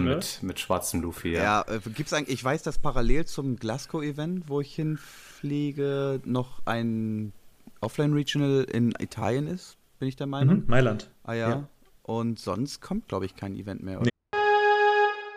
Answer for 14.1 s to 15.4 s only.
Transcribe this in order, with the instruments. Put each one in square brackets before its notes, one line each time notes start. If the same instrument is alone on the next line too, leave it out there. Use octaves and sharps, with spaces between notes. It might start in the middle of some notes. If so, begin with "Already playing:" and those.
[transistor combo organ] G#4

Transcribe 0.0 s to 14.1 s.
mit, mit schwarzem Luffy, ja. Ja, äh, gibt's eigentlich, ich weiß, dass parallel zum Glasgow-Event, wo ich hinfliege, noch ein Offline Regional in Italien ist. bin ich der Meinung. Mhm, Mailand. Ah ja. ja. Und sonst kommt, glaube ich, kein Event mehr, oder?